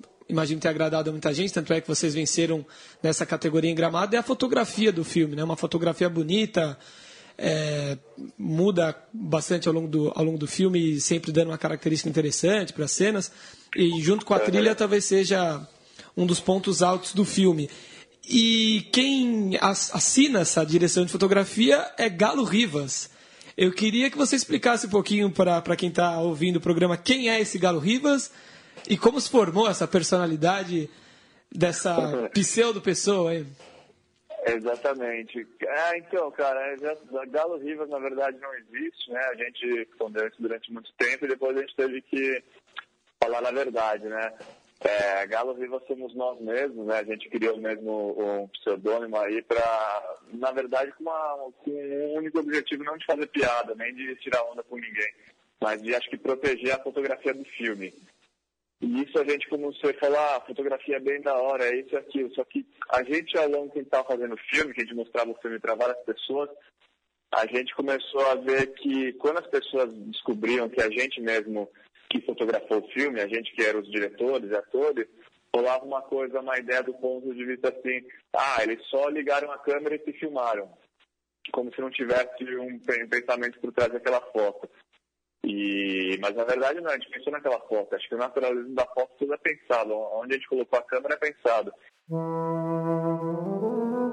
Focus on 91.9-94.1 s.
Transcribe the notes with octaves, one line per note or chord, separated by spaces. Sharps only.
E3
E3
F3
G3
A3
B3
A#3
B3